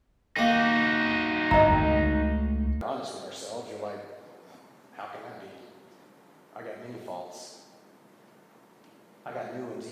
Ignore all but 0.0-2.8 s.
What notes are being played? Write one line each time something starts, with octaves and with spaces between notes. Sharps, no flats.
D#3 A#3 D#4 F#4
G1 D#5 A#5
C#2 A3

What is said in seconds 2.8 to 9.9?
honest with ourselves, you're like, how can that be? I got many faults. I got new ones